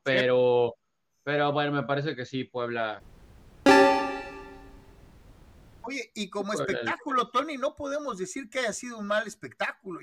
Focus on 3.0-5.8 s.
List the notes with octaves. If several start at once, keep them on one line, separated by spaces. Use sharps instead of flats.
C#4 G4 A5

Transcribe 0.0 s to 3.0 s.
Pero... Sí pero bueno, me parece que sí, Puebla.